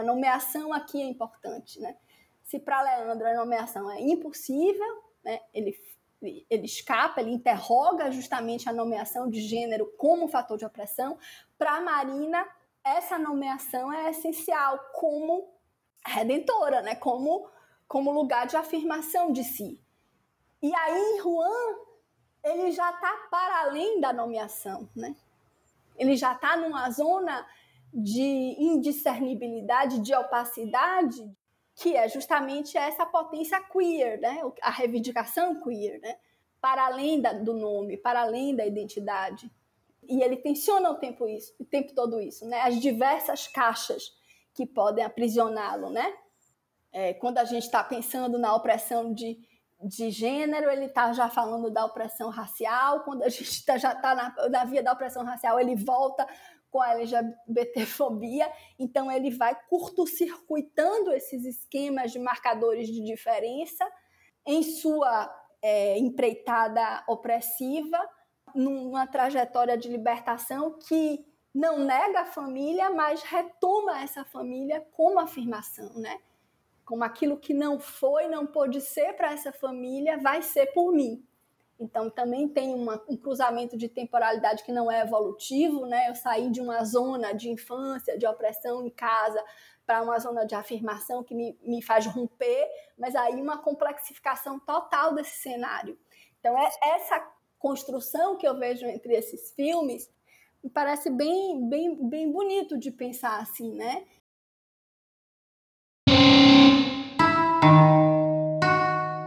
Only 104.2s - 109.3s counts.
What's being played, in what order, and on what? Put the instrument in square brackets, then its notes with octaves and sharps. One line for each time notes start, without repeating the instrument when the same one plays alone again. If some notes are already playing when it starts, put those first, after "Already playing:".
[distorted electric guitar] C#4 C5
[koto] E4
D#3
F#4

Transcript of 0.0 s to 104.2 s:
A nomeação aqui é importante, né? Se para Leandro a nomeação é impossível, né? Ele ele escapa, ele interroga justamente a nomeação de gênero como fator de opressão. Para Marina, essa nomeação é essencial como redentora, né? como, como lugar de afirmação de si. E aí, Juan, ele já está para além da nomeação, né? Ele já está numa zona de indiscernibilidade, de opacidade, que é justamente essa potência queer, né? a reivindicação queer, né? para além da, do nome, para além da identidade. E ele tensiona o tempo, isso, o tempo todo isso, né? as diversas caixas que podem aprisioná-lo. Né? É, quando a gente está pensando na opressão de, de gênero, ele está já falando da opressão racial, quando a gente tá, já está na, na via da opressão racial, ele volta com a LGBTfobia, então ele vai curto-circuitando esses esquemas de marcadores de diferença em sua é, empreitada opressiva, numa trajetória de libertação que não nega a família, mas retoma essa família como afirmação, né? Como aquilo que não foi, não pôde ser para essa família, vai ser por mim. Então também tem uma, um cruzamento de temporalidade que não é evolutivo, né? Eu saí de uma zona de infância, de opressão em casa, para uma zona de afirmação que me, me faz romper, mas aí uma complexificação total desse cenário. Então é essa construção que eu vejo entre esses filmes me parece bem, bem, bem bonito de pensar assim, né?